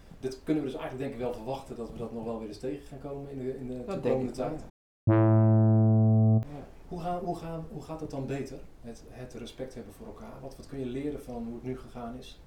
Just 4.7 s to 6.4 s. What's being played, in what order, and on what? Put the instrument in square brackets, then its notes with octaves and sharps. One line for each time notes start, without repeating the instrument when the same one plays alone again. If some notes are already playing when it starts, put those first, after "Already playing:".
[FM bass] A2